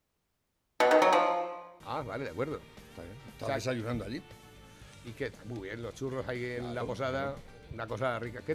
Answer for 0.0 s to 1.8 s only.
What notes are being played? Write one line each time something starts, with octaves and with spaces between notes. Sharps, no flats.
B2
D#3
F#3
F3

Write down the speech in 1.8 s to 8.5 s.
Ah, vale, de acuerdo. Está, bien. Está O sea, desayunando allí. ¿Y qué? Muy bien, los churros ahí en Claro, la posada. Una cosa rica. ¿Qué